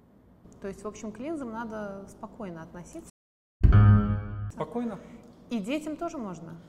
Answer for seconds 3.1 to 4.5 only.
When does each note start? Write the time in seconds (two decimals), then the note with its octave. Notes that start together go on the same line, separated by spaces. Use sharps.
3.63 A2
3.72 G#2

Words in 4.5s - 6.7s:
Спокойно. И детям тоже можно?